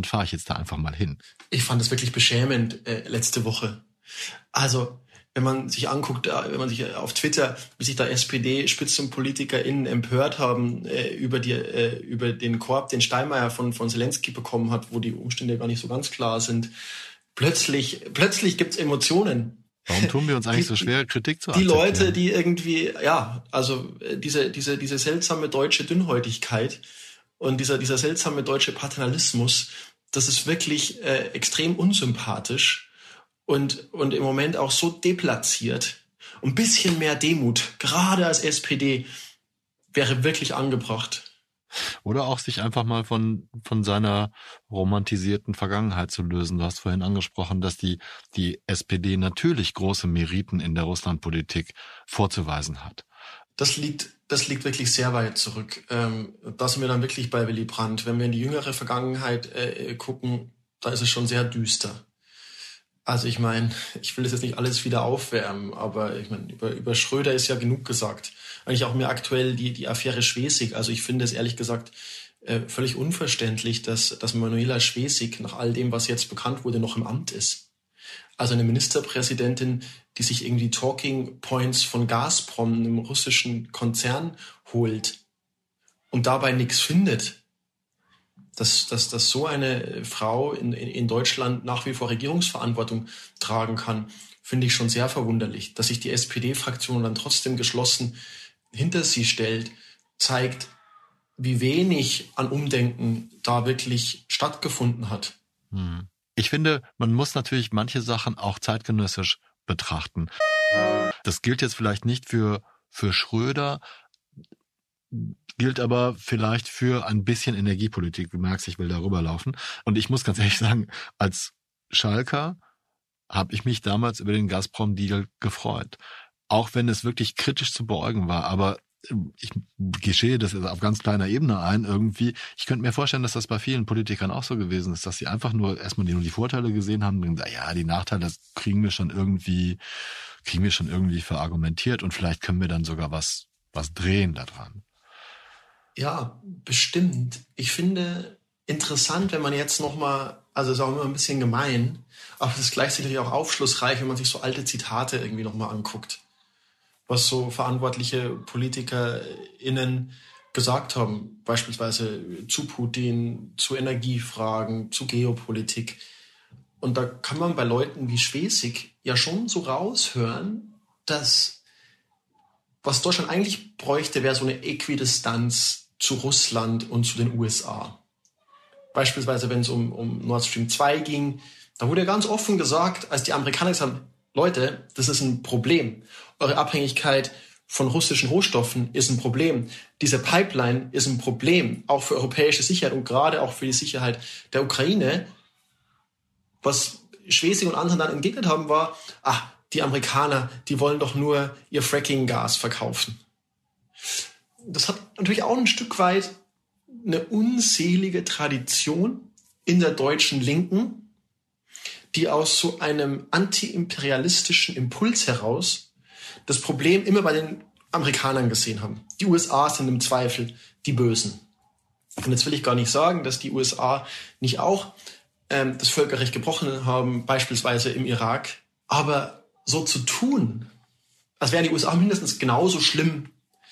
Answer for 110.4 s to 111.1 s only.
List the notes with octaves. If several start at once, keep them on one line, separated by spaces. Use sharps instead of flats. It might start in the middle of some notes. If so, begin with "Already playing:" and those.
Already playing: D#5
G#2 F#3